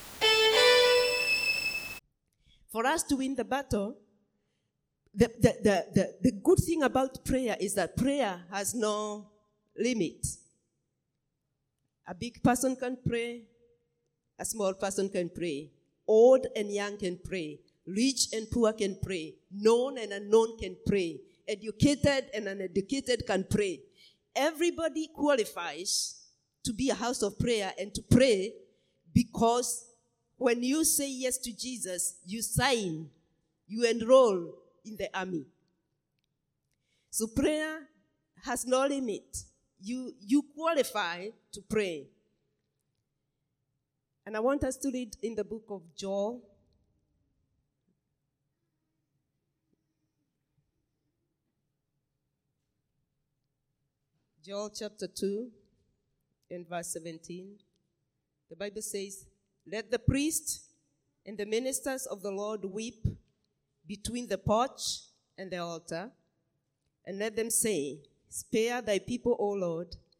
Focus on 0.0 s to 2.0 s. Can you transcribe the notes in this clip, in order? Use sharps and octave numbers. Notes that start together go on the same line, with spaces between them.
A4
B4 D5
E7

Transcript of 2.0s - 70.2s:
For us to win the battle, the, the, the, the, good thing about prayer is that prayer has no limit. A big person can pray, a small person can pray, old and young can pray, Rich and poor can pray. Known and unknown can pray. Educated and uneducated can pray. Everybody qualifies to be a house of prayer and to pray because when you say yes to Jesus, you sign, you enroll in the army. So prayer has no limit. You, you qualify to pray. And I want us to read in the book of Joel, Joel chapter 2 and verse 17. The Bible says, Let the priest and the ministers of the Lord weep between the porch and the altar, and let them say, Spare thy people, O Lord,